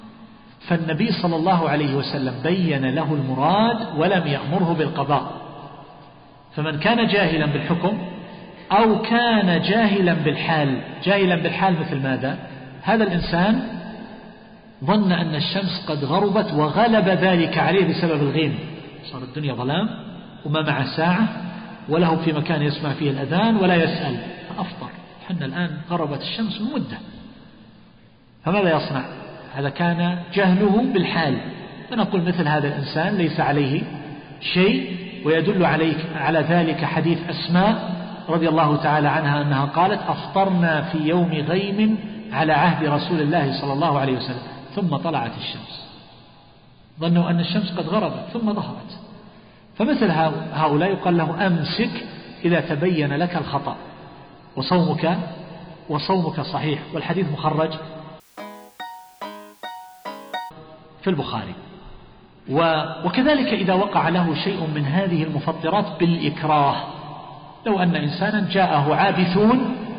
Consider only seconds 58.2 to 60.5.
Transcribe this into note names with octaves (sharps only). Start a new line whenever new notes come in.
G#3 B3 E4 G#5
F#5 A#5
E3 G#3 D#4 G#5 B5
F#5 A#5
D#3 G#3 C#4 B5
F#5 A#5